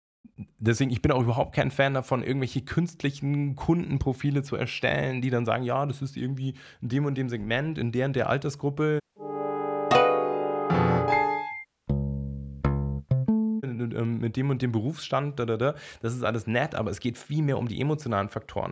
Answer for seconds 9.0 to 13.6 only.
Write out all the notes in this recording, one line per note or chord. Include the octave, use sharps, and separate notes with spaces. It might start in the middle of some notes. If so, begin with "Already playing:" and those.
D3 G3 G#4
F#4 B4 D#5 F5 D#6
F2 B2
G#5 A5 C7
C#2
C#2
C3
A3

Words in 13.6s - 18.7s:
ähm, mit dem und dem Berufsstand, da, da, da. Das ist alles nett, aber es geht viel mehr um die emotionalen Faktoren.